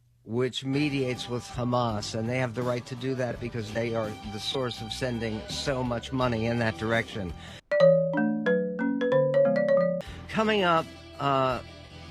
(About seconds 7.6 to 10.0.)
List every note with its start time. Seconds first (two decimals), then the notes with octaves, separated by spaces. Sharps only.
7.72 D5
7.80 E3 C#5
8.13 A3 D4
8.46 F#3 B4
8.79 A#3 C#4
9.01 B4
9.12 D3 C5
9.34 C#5
9.45 F3 G#3 B3
9.56 D5
9.69 C#5
9.77 F3 D5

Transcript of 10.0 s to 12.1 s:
Coming up, uh,